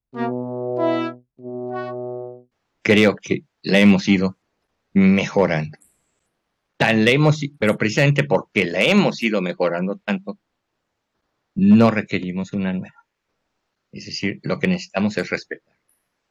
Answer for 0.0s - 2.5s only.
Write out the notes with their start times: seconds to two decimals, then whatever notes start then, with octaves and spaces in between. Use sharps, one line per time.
0.16 B2 A#3
0.78 E4
1.40 B2
1.71 F#4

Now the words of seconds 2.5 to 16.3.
creo que la hemos ido mejorando. Tan la hemos, pero precisamente porque la hemos ido mejorando tanto, no requerimos una nueva. Es decir, lo que necesitamos es respetar.